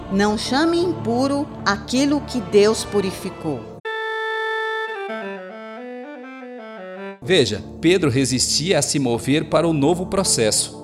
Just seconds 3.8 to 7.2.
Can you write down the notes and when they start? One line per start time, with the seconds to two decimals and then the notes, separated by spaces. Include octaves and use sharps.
3.85 A4
4.88 A4
4.95 G4
5.08 A3
5.22 G3
5.37 F#3
5.50 A3
5.78 B3
6.04 D4
6.16 B3
6.24 C4
6.41 B3
6.59 A3
6.78 F#3
6.96 G3